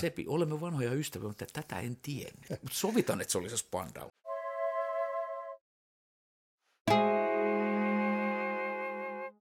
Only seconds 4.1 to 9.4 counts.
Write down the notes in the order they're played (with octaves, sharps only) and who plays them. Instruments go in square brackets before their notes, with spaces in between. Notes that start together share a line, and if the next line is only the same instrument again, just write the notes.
[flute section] C#5 E5 C6
[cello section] G#3 [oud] E4 G#4 [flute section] F#4 C5 G#5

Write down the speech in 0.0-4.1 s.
Sepi, olemme vanhoja ystäviä, mutta tätä en tiedä. Mutta sovitaan, että se oli se Spandau.